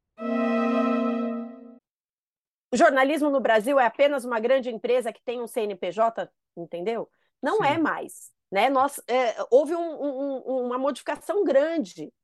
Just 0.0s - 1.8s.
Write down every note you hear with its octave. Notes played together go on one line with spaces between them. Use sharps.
A#3 C4 D#5 E5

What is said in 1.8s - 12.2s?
O jornalismo no Brasil é apenas uma grande empresa que tem um CNPJ, entendeu? Não é Sim. é mais. Né? Nós, é, houve um, um, uma modificação grande.